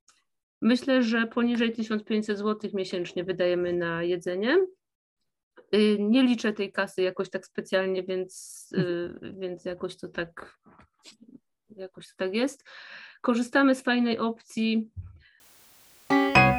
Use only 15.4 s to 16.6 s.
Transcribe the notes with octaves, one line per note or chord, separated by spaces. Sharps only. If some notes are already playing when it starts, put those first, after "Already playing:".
C#4 G4 B6
C2 B3 C#5 C7 D#7